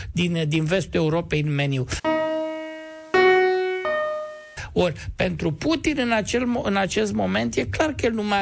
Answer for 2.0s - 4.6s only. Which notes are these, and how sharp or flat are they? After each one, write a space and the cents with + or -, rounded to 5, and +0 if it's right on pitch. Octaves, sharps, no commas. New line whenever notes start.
D#4 +25
F#4 +5
D#5 -30